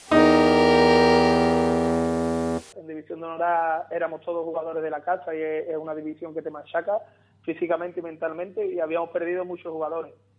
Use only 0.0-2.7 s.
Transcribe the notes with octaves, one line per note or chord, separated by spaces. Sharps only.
E2 D#4 G4 A#4